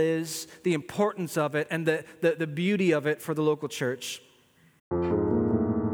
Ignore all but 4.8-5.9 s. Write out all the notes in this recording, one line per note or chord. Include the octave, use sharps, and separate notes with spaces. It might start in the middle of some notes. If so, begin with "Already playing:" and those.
F2 F3
G#2 G#3
A#2 A#3
A2 A3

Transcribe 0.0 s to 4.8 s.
is, the importance of it, and the, the, the beauty of it for the local church.